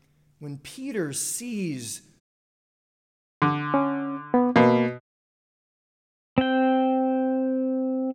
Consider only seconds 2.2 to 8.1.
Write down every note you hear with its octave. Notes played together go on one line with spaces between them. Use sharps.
D3
C#4
B3
B2 A#3
C4 G5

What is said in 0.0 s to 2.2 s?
when Peter sees